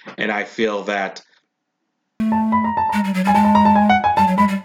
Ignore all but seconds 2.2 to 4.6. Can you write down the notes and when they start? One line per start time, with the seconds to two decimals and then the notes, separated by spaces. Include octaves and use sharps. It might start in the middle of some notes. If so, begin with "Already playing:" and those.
Already playing: A3
2.32 A5
2.52 B5
2.64 A#5
2.77 A5
2.89 G#3 A#5
3.04 G3
3.14 F#3
3.24 G3
3.27 G#5
3.35 G#3 A5
3.45 A5
3.55 A#5
3.65 A5
3.76 G#5
3.89 F#5
4.04 G#5
4.17 G3 A5
4.27 F#3
4.37 G#3 B5
4.48 G3